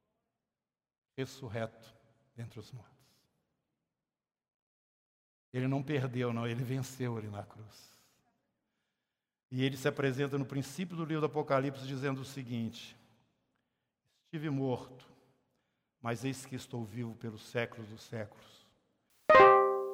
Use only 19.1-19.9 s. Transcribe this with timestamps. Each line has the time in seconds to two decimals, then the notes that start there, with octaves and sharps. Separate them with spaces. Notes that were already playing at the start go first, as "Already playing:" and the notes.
19.30 D#5
19.35 C5
19.40 G4